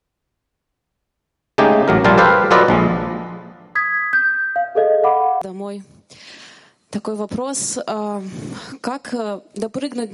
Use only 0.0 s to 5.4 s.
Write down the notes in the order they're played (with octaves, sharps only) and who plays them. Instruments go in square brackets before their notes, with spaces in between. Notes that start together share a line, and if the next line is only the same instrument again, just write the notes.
[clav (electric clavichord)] C#3 G#3 A3 D#4 G4
A1 F#3 A#4
A#1 A#2 G3 F4 F5 A5
G4 A4 B4 C5 F5
F#3 F4 A4 B4 D5 D#5
A#1 F3 G#3
[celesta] D#6 G#6 B6
G6
F5
G#4 A4 D#5 F5
F5 F#5 B5 D6